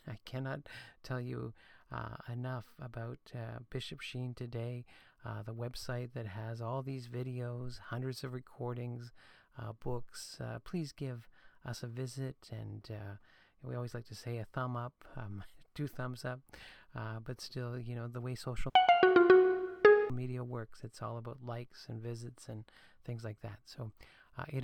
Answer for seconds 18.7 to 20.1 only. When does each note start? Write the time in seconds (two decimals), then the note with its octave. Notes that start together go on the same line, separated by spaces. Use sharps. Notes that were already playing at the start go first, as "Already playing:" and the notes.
18.75 F#5
18.89 F5
19.03 F#4
19.16 F4
19.30 F#4
19.85 G#4